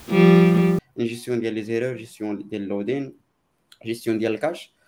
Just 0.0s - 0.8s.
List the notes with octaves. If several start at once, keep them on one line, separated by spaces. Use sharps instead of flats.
F3 G3